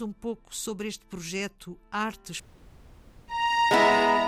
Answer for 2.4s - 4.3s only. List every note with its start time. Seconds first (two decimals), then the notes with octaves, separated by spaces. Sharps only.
3.30 A#5
3.71 G#3 B3 E4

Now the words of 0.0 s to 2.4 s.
um pouco sobre este projeto Artes